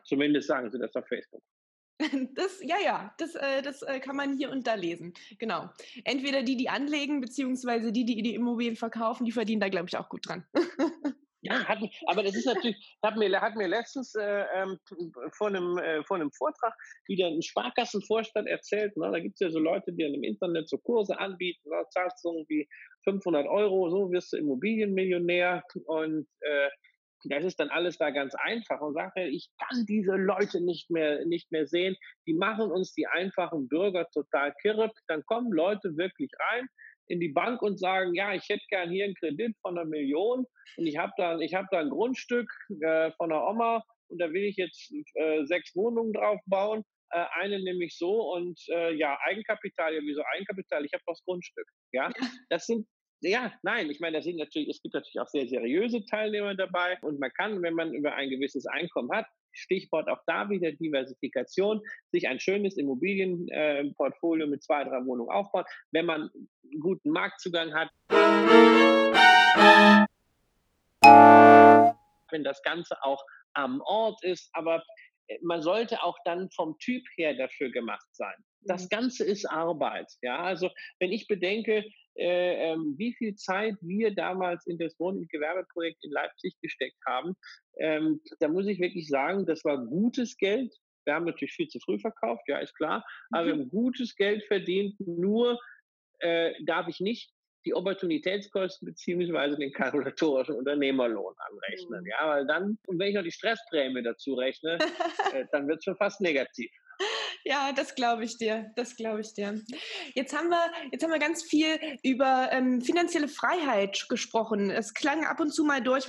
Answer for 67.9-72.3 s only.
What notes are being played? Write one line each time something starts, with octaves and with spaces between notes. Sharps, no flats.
G#3 E4 A#4
A#3 E4 A4 A#4
C#5
F#5 G5 A#5
G#3 E4 D#5 G#5 A5
A2 D4 A4 F5 G#5